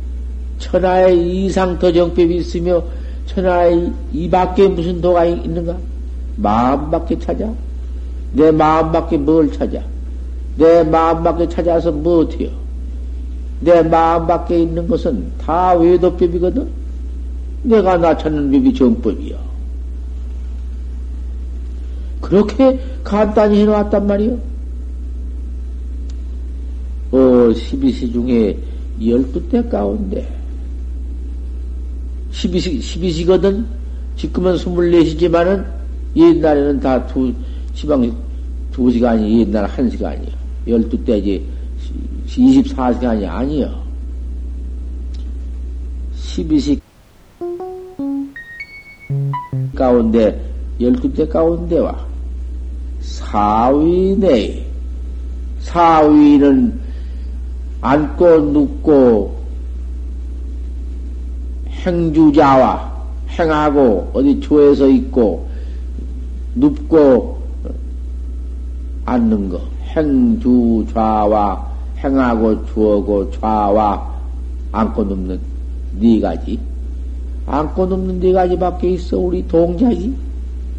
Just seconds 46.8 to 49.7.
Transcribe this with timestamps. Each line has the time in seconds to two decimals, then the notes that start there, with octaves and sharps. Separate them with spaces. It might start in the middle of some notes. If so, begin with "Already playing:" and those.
47.41 F4
47.60 F#4
47.99 C#4
48.36 A#6
48.60 C#7
49.10 C#3
49.33 B5
49.53 C3